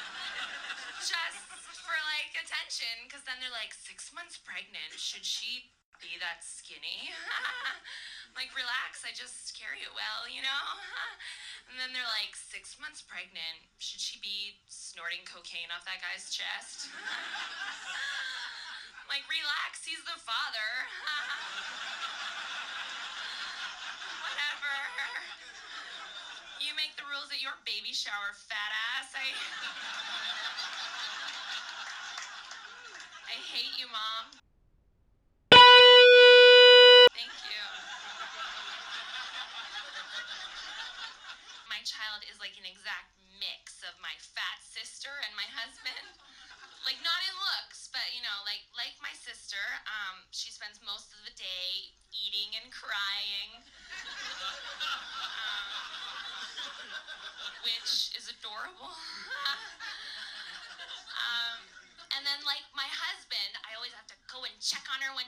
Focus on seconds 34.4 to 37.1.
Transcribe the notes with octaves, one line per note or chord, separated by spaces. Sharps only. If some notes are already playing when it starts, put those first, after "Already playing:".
B4 B5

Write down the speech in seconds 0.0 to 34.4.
just like attention, because then they're like, six months pregnant. Should she be that skinny? like, relax, I just carry it well, you know? And then they're like, six months pregnant. Should she be snorting cocaine off that guy's chest? like, relax, he's the father. Whatever. You make the rules at your baby shower, fat ass. I. I hate you, Mom.